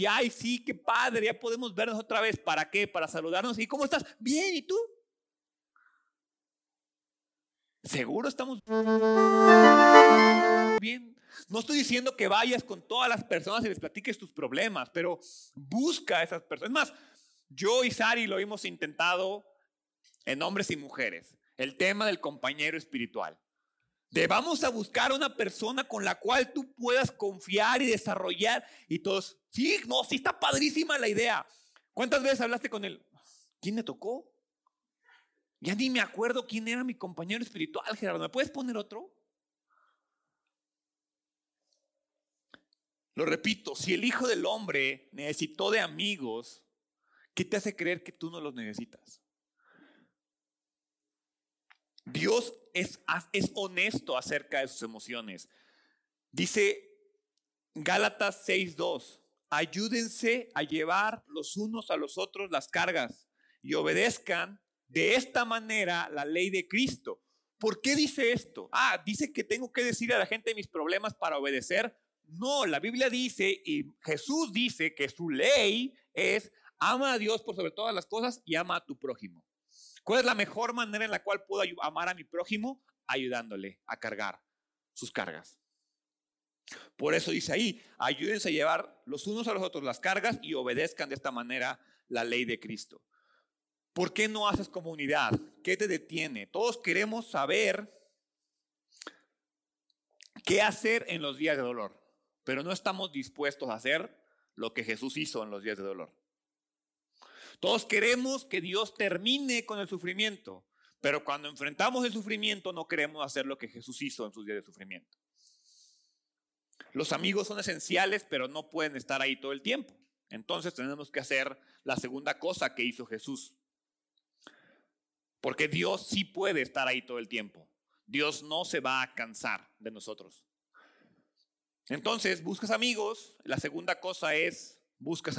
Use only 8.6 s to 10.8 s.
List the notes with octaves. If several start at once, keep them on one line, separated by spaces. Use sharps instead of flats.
A3
A3
A3
G4
A3
F4 A5
D4 B5
F4 A5
A4 B5
A3
C6
F4
A3
A4